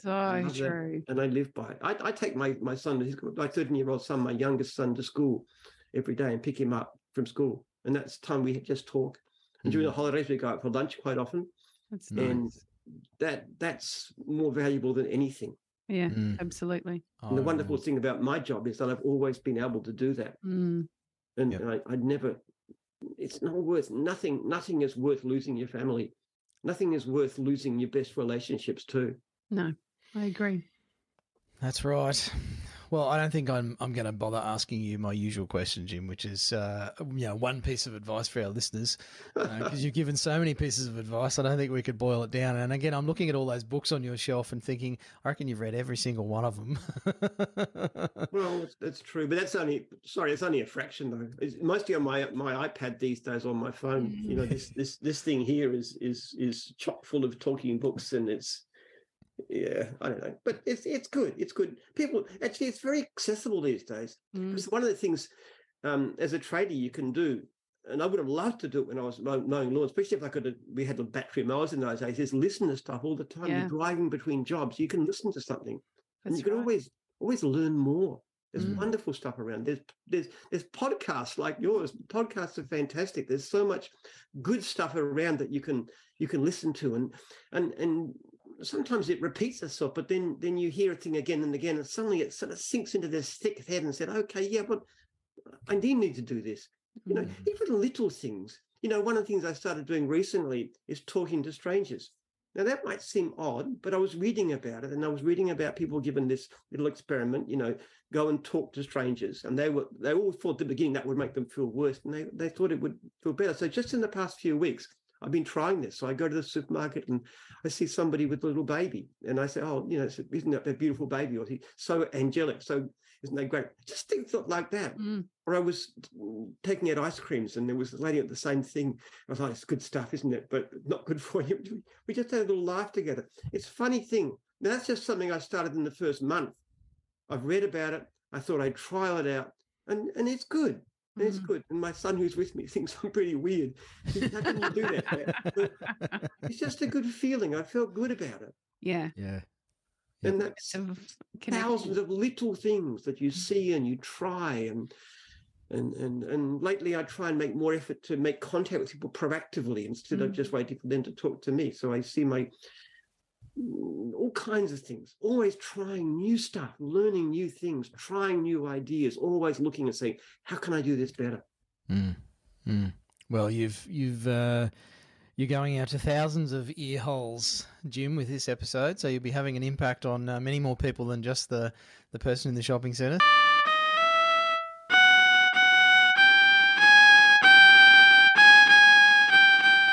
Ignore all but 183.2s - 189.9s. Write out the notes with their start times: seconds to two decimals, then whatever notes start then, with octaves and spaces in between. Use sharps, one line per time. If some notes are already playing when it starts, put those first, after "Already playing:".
Already playing: D5
183.66 D#5
183.97 E5
184.91 F#5
185.54 F#5
186.17 G5
186.79 G#5
187.43 G5
188.36 G#5
188.69 G#5
189.31 G5
189.62 G5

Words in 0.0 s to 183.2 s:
So I love that. true. and I live by it. I, I take my my son, he's got my 13 year old son, my youngest son, to school every day and pick him up from school, and that's time we just talk. And during the holidays, we go out for lunch quite often, That's Nice. and nice. that that's more valuable than anything. Yeah, Mm. absolutely. And the Oh, wonderful thing about my job is that I've always been able to do that, Mm. and, Yep. I, I'd never. It's not worth nothing. Nothing is worth losing your family. Nothing is worth losing your best relationships too. No, I agree. That's right. Well, I don't think I'm I'm going to bother asking you my usual question, Jim, which is uh, you know one piece of advice for our listeners because uh, you've given so many pieces of advice. I don't think we could boil it down. And again, I'm looking at all those books on your shelf and thinking, I reckon you've read every single one of them. well, that's true, but that's only sorry, it's only a fraction though. It's mostly on my my iPad these days on my phone. You know, this this this thing here is is is chock full of talking books, and it's yeah, I don't know, but it's it's good. It's good. People actually, it's very accessible these days. Because mm. one of the things um, as a trader you can do, and I would have loved to do it when I was mowing lawn, especially if I could. Have, we had the battery mowers in those days. Is listen to stuff all the time. Yeah. You're driving between jobs, you can listen to something, That's and you can always always learn more. There's mm. wonderful stuff around. There's there's there's podcasts like yours. Podcasts are fantastic. There's so much good stuff around that you can you can listen to, and and and sometimes it repeats itself, but then then you hear a thing again and again, and suddenly it sort of sinks into this thick head and said, okay, yeah, but I do need to do this. You know, mm. even little things. You know, one of the things I started doing recently is talking to strangers. Now that might seem odd, but I was reading about it, and I was reading about people given this little experiment. You know, go and talk to strangers, and they were they all thought at the beginning that would make them feel worse, and they they thought it would feel better. So just in the past few weeks, I've been trying this. So I go to the supermarket and I see somebody with a little baby, and I say, "Oh, you know, isn't that a beautiful baby?" Or so angelic. So isn't that great? Just think thought like that. Mm. Or I was taking out ice creams, and there was a lady at the same thing. I was like, "It's good stuff, isn't it?" But not good for you. We just had a little laugh together. It's a funny thing. Now, that's just something I started in the first month. I've read about it. I thought I'd trial it out, and and it's good. It's mm. good. And my son, who's with me, thinks I'm pretty weird. How can you do that? it's just a good feeling. I felt good about it. Yeah. Yeah. And that's thousands of little things that you see and you try and and and and lately I try and make more effort to make contact with people proactively instead mm. of just waiting for them to talk to me. So I see my all kinds of things, always trying new stuff, learning new things, trying new ideas, always looking and saying, how can I do this better? Mm. Mm. Well, you've you've uh, you're going out to thousands of ear holes, Jim, with this episode. So you'll be having an impact on uh, many more people than just the the person in the shopping centre.